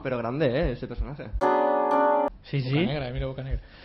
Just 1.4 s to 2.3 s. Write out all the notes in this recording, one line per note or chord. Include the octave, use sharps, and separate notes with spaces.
F#3 B3 D4 G#4
C#4 D4